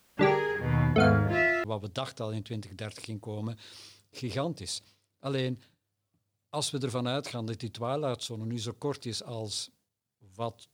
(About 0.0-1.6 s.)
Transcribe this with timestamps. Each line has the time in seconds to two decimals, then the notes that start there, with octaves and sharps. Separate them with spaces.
0.19 D3 G3 G4 G#4 A#4
0.60 D#2 B2
0.96 D#2 G#2 A3 B3 F5
1.30 F4 E5